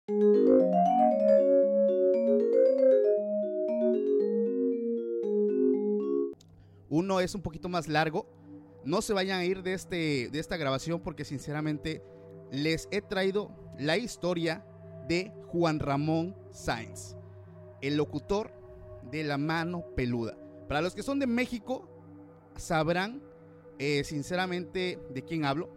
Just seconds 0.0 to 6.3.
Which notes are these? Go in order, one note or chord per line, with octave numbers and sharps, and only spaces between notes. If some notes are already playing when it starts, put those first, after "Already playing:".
G#3 G#4
G#4
C4 D#4 F#4 A#4
C5
F#3 D#5
F5
A#3 C#4 F#5
D#5
G#3 C#5
D#5
C#5
C#4 F#4
G#3
C#4 F#4
A#3 C#5
G#4
C#4 F4 A#4
C5
C4 C#5
C5
F#4 G#4
D#5
G#3
D#4 F#4
A#3 D#5
F#4
C#4 F#4 G#4
G#4
G#3 A#4
C4 F#4
A#3
F4
G#3 G#4
C4 F#4
G#3
C#4 F4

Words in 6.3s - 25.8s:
Uno es un poquito más largo. No se vayan a ir de, este, de esta grabación porque sinceramente les he traído la historia de Juan Ramón Sáenz, el locutor de la mano peluda. Para los que son de México, sabrán eh, sinceramente de quién hablo.